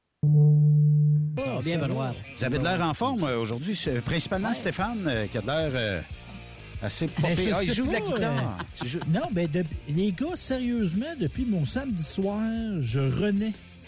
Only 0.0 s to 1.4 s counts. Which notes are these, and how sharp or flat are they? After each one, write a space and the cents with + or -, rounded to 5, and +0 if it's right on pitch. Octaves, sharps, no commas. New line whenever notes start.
D3 +25